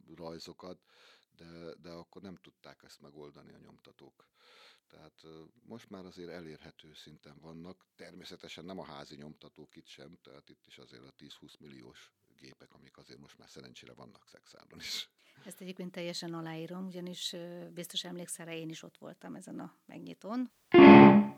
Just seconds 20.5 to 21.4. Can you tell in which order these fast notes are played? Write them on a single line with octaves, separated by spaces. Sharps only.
F4 C#4 D4 G#3